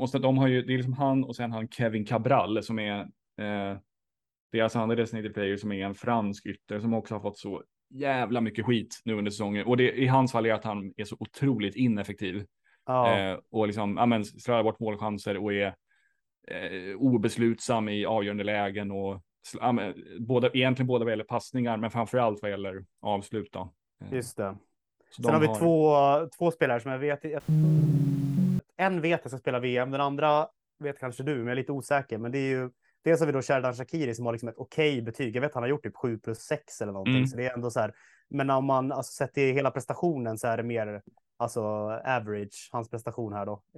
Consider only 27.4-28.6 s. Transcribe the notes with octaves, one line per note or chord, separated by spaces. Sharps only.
D#3
F#3
C#3
C#3
C#3
C#3
F#3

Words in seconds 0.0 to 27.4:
Och så de har ju, det är liksom han och sen han Kevin Cabral som är eh, deras andra designated player som är en fransk ytter som också har fått så jävla mycket skit nu under säsongen. Och det i hans fall är att han är så otroligt ineffektiv. Ja. Eh, och liksom, ja men, slår bort målchanser och är eh, obeslutsam i avgörande lägen och ja, men, både, egentligen båda vad gäller passningar, men framför allt vad gäller avslut. Då. Eh, Just det. Sen har vi har... två, två spelare som jag vet,